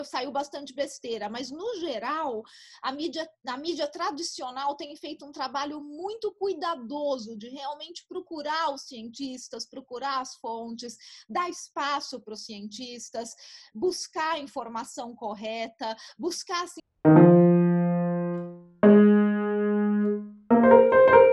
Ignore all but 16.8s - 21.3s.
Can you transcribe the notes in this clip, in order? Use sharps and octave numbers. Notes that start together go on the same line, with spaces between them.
D#3
F3
G#3
A#3
C5
A#4
C5
C5
A#4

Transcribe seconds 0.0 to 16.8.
saiu bastante besteira. Mas, no geral, a mídia, a mídia tradicional tem feito um trabalho muito cuidadoso de realmente procurar os cientistas, procurar as fontes, dar espaço para os cientistas, buscar a informação correta, buscar se